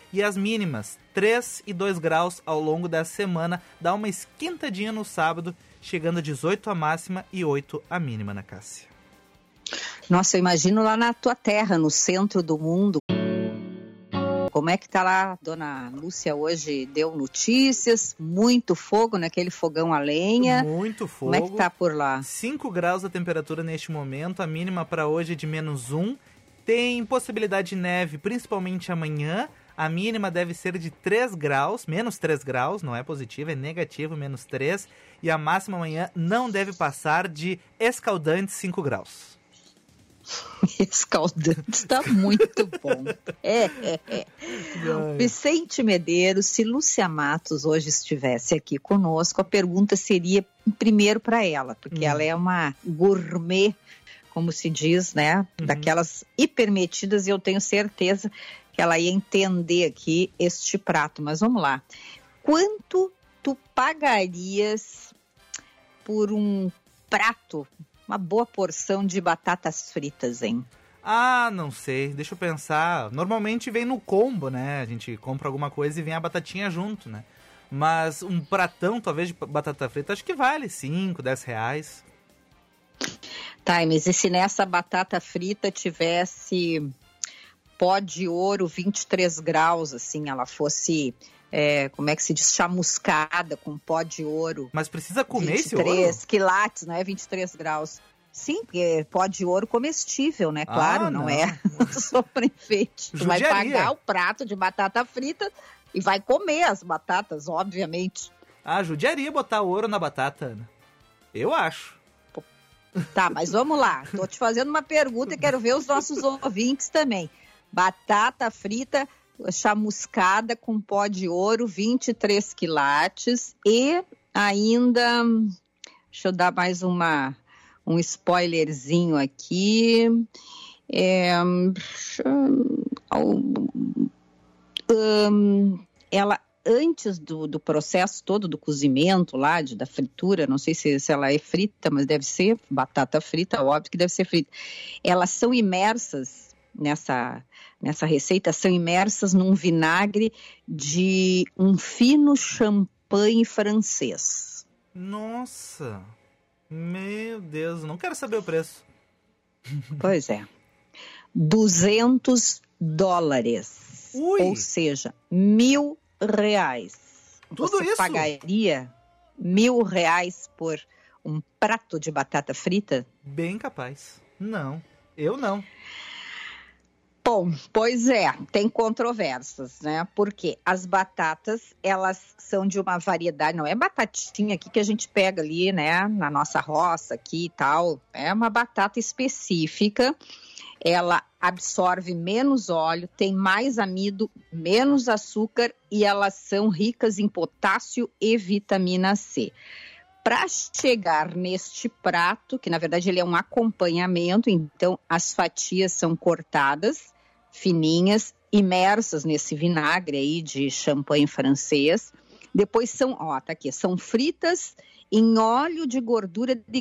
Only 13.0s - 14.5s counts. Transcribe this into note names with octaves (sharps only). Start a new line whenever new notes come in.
A2 F#3 A3 D4
G#2 F#3 C#4 F#4 C#5